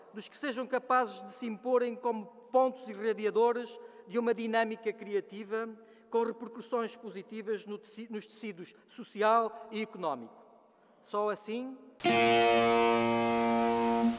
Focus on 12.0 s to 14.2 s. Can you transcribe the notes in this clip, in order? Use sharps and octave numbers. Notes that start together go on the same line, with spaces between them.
A#3 F4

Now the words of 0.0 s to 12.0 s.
dos que sejam capazes de se imporem como pontos irradiadores de uma dinâmica criativa com repercussões positivas nos tecidos social e económico. Só assim